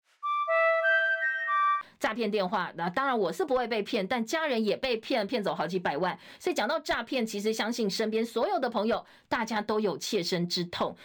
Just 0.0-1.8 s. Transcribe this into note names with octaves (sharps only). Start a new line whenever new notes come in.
D6
E5
G6
A#6
D6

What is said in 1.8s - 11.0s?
诈骗电话。那当然我是不会被骗，但家人也被骗，骗走好几百万。所以讲到诈骗，其实相信身边所有的朋友，大家都有切身之痛。